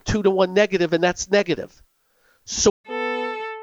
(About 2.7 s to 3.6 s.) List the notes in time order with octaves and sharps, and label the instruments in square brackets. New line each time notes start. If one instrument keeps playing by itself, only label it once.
[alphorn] B3 [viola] A4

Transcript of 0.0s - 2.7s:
2 to 1 negative, and that's negative. So